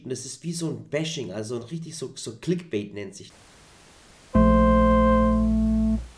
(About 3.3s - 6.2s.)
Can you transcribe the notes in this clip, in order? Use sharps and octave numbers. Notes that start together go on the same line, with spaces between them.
A#1 A3 C5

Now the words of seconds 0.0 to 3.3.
Und das ist wie so ein Bashing, also ein richtig so, so Clickbait nennt sich